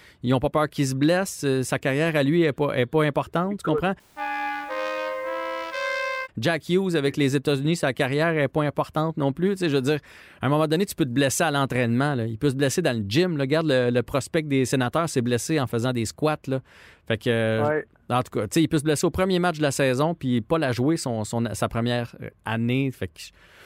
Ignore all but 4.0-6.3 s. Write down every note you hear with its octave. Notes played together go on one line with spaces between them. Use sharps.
D4 G#5
D#4 C5
E4
C5 C#5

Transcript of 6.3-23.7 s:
Jack Hughes avec les États-Unis, sa carrière est pas importante non plus. Tu sais, je veux dire, à un moment donné, tu peux te blesser à l'entraînement. Il peut se blesser dans le gym. Regarde, le, prospect des sénateurs s'est blessé en faisant des squats. Là. Fait que. En tout cas, tu sais, il peut se blesser au premier match de la saison, puis pas la jouer son, son, sa première année. Fait que